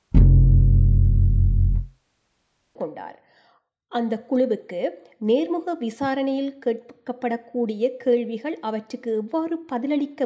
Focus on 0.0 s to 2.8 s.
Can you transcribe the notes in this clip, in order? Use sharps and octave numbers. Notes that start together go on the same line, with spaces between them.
F1 F#2